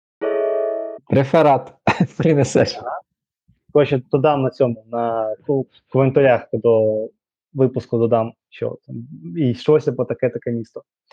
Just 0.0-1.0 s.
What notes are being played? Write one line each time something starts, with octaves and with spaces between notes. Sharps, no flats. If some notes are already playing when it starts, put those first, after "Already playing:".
E4 G#4 A4 C#5 D#5 E5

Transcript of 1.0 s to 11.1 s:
Реферат принесеш. Коротше, додам на цьому, на в коментарях до випуску додам, що там і щось по таке таке місто.